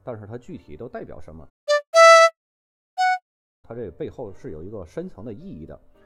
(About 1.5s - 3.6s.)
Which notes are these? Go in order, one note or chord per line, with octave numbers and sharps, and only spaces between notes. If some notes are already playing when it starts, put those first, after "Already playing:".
D5
E5
F#5